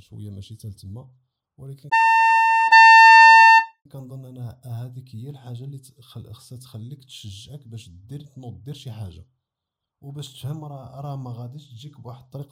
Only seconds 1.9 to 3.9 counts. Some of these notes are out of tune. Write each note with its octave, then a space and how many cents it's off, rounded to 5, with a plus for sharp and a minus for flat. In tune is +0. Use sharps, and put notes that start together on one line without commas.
A5 +45
A5 +40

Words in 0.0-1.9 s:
شوية ماشي حتى تما ولكن